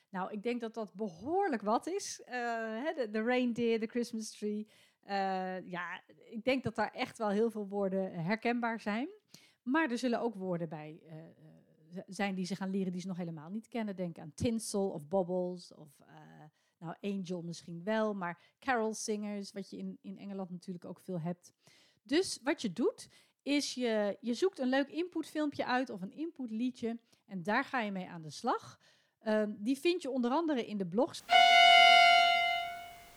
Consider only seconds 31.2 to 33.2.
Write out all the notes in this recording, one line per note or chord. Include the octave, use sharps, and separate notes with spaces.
F5 F#5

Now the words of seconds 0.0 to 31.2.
Nou, ik denk dat dat behoorlijk wat is. Uh, de, de reindeer, de Christmas tree. Ja, ik denk dat daar echt wel heel veel woorden herkenbaar zijn. Maar er zullen ook woorden bij uh, zijn die ze gaan leren die ze nog helemaal niet kennen. Denk aan tinsel of bobbles of uh, nou angel misschien wel, maar carol singers, wat je in, in Engeland natuurlijk ook veel hebt. Dus wat je doet, is je, je zoekt een leuk inputfilmpje uit of een inputliedje en daar ga je mee aan de slag. Um, die vind je onder andere in de blogs